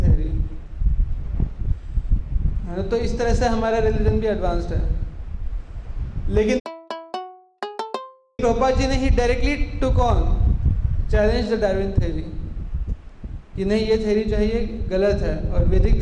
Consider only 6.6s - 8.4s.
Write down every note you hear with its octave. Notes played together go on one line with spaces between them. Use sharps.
E4
E4
F#4
G#4
A4
C5